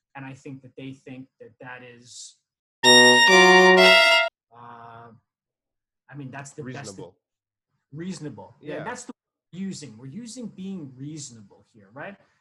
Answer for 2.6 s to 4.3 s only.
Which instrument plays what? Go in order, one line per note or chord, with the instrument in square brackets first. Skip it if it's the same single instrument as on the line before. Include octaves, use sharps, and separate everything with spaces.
[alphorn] B2 [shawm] A#5 [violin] A#6
[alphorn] F#3 [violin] F4 D6
[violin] E5 A#5 [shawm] F5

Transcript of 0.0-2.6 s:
and I think that they think that that is